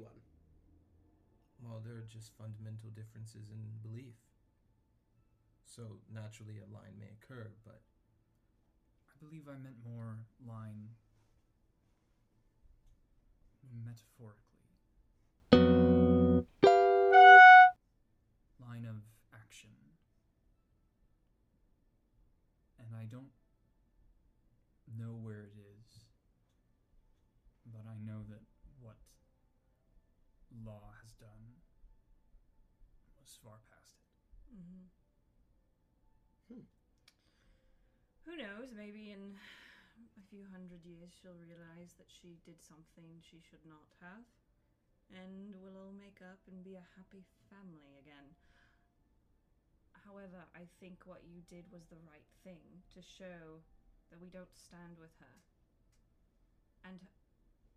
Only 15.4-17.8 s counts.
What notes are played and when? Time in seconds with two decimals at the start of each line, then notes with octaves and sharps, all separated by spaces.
15.53 F2 F#3 B3
16.64 G4 B4 F5
17.13 F#5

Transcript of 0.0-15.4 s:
one? Well, there are just fundamental differences in belief. So naturally, a line may occur, but I believe I meant more line metaphorically.